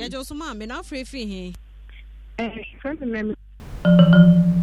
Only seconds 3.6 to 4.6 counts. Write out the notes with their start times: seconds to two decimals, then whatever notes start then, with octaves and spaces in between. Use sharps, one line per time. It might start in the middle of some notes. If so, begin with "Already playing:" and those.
3.85 F3
3.99 E3
4.13 F3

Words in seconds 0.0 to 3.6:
yɛjɔ so maa mi na afra efi hin. ɛɛ fɛn mi mɛ